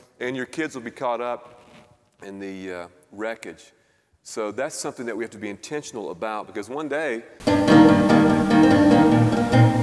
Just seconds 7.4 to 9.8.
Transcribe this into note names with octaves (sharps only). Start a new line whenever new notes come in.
G2 D4
D#3 G3 A#3 D4
G2
D#3 G3 A#3
G2
D#3 G3 A#3
C4
G2 D4
D#3 G3 A#3
A#2
G3
A#3
A#2 C4 D#4